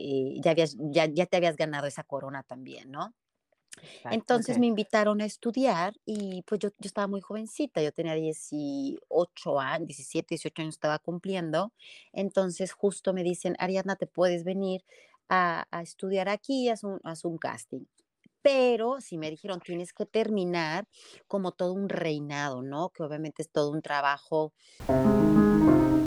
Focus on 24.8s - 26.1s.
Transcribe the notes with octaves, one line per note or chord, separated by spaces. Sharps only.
C3
G#3
D#3
G#3
D#3
D#4
C3 F4
D#4
D#4